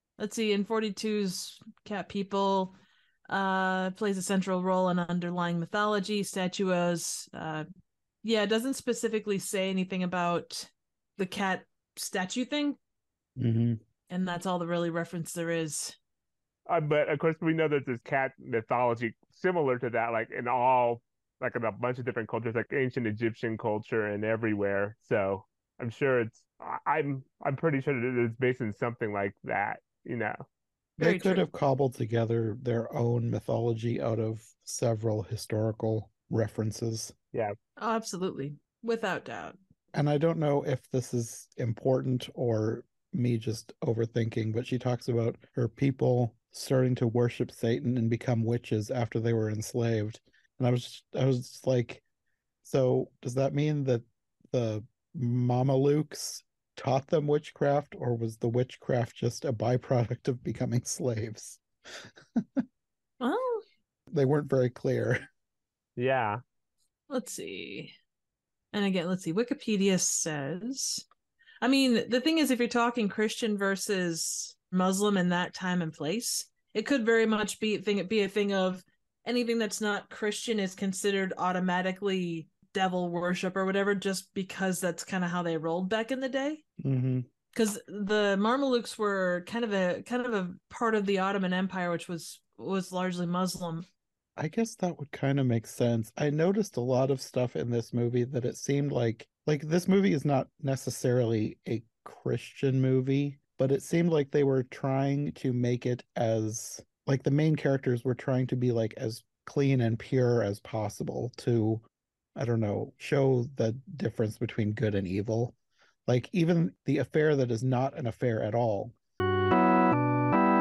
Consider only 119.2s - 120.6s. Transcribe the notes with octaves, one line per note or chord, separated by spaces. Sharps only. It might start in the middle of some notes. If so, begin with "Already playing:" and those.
Already playing: G2 F#4
F#3 B3 E4
B2 D4
G3 B3 E4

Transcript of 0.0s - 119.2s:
Let's see, in 42's Cat People uh, plays a central role in underlying mythology, statues. uh, yeah, it doesn't specifically say anything about the cat statue thing, hmm and that's all the really reference there is. uh, but of course, we know that there's cat mythology similar to that, like in all, like in a bunch of different cultures, like ancient Egyptian culture and everywhere. So I'm sure it's, I- I'm, I'm pretty sure that it's based in something like that, you know. They could true. have cobbled together their own mythology out of several historical references. Yeah. Oh, absolutely, without doubt. And I don't know if this is important or me just overthinking, but she talks about her people starting to worship Satan and become witches after they were enslaved. And I was I was just like, so does that mean that the Mamelukes taught them witchcraft, or was the witchcraft just a byproduct of becoming slaves? Well, They weren't very clear. Yeah. let's see. And again, let's see. Wikipedia says, I mean, the thing is, if you're talking Christian versus Muslim in that time and place, it could very much be thing be a thing of anything that's not Christian is considered automatically devil worship or whatever, just because that's kind of how they rolled back in the day. hmm because the Mamelukes were kind of a kind of a part of the Ottoman Empire, which was was largely Muslim. I guess that would kind of make sense. I noticed a lot of stuff in this movie that it seemed like like this movie is not necessarily a Christian movie, but it seemed like they were trying to make it as like the main characters were trying to be like as clean and pure as possible to I don't know, show the difference between good and evil. Like even the affair that is not an affair at all.